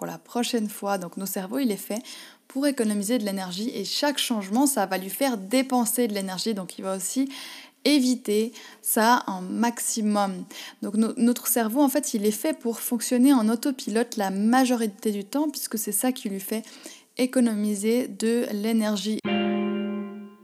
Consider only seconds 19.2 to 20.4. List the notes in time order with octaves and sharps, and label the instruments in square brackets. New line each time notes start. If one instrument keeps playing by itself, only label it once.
[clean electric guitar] G#3 F4 G4 D5 F5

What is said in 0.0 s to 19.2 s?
la prochaine fois. Donc nos cerveaux, il est fait pour économiser de l'énergie et chaque changement, ça va lui faire dépenser de l'énergie. Donc il va aussi éviter ça un maximum. Donc notre cerveau, en fait, il est fait pour fonctionner en autopilote la majorité du temps, puisque c'est ça qui lui fait économiser de l'énergie.